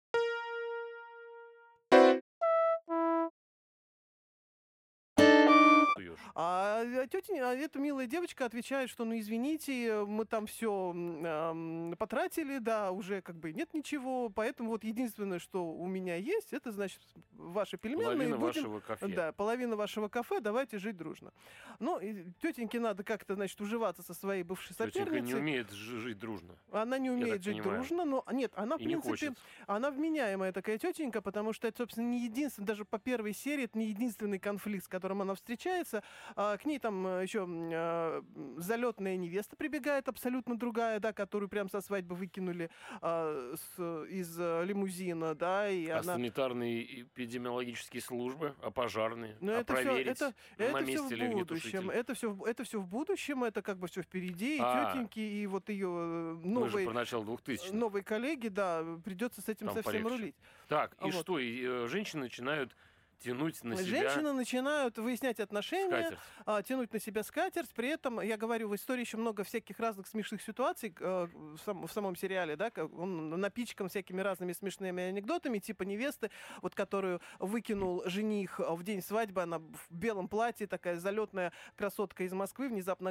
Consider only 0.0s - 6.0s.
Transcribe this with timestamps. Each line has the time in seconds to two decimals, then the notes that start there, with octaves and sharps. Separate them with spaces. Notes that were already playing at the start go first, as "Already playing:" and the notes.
0.14 A#4
1.92 C4 E4 F#4 B4 C5 D5
2.42 E5
2.90 E4
5.18 D4 D#4 A4
5.49 D6